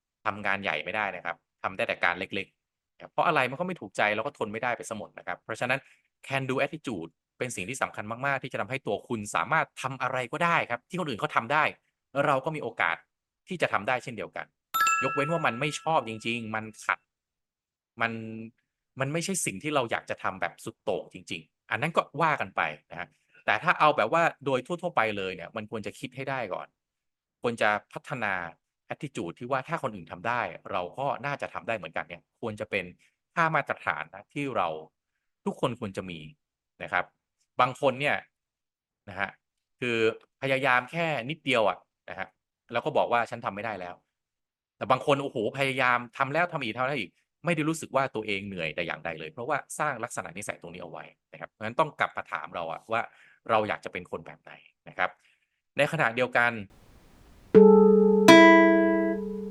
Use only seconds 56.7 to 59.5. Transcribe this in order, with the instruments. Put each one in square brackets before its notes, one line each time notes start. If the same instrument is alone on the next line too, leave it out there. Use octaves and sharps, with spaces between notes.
[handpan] G3 G#4 A4
[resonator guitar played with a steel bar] E4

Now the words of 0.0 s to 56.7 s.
ทำงานใหญ่ไม่ได้นะครับทำได้แต่การเล็กๆ เพราะอะไรมันก็ไม่ถูกใจเราก็ทนไม่ได้ไปสมดนะครับ เพราะฉะนั้น can do attitude เป็นสิ่งที่สำคัญมากๆ ที่จะทำให้ตัวคุณสามารถทำอะไรก็ได้ครับ ที่คนอื่นเขาทำได้ เราก็มีโอกาสที่จะทำได้เช่นเดียวกันยกเว้นว่ามันไม่ชอบจริง ๆ มันขัดมันมันไม่ใช่สิ่งที่เราอยากจะทำแบบสุดโต่งจริง ๆ อันนั้นก็ว่ากันไปนะฮะแต่ถ้าเอาแบบว่าโดยทั่ว ๆ ไปเลยเนี่ย มันควรจะคิดให้ได้ก่อนควรจะพัฒนา attitude ที่ว่าถ้าคนอื่นทำได้ เราก็น่าจะทำได้เหมือนกันเนี่ยควรจะเป็นค่ามาตรฐานนะที่เราทุกคนควรจะมีนะครับบางคนเนี่ยนะฮะคือพยายามแค่นิดเดียวอะนะฮะแล้วก็บอกว่าฉันทำไม่ได้แล้วแต่บางคนโอ้โหพยายามทำแล้วทำอีกทำแล้วอีกไม่ได้รู้สึกว่าตัวเองเหนื่อยแต่อย่างใดเลย เพราะว่าสร้างลักษณะนิสัยตรงนี้เอาไว้นะครับเพราะฉะนั้นต้องกลับมาถามเราอะว่าเราอยากจะเป็นคนแบบไหนนะครับในขณะเดียวกัน